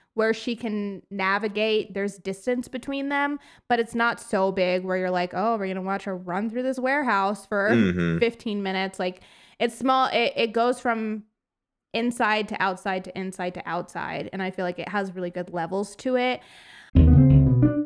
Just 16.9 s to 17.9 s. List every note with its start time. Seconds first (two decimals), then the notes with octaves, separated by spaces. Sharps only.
16.95 D#2 C4
17.07 B3
17.13 C#3
17.18 C4
17.30 C#2
17.46 B2
17.63 D4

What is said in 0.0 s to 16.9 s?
where she can navigate there's distance between them but it's not so big where you're like oh we're gonna watch her run through this warehouse for Mhm. 15 minutes like it's small it, it goes from inside to outside to inside to outside and i feel like it has really good levels to it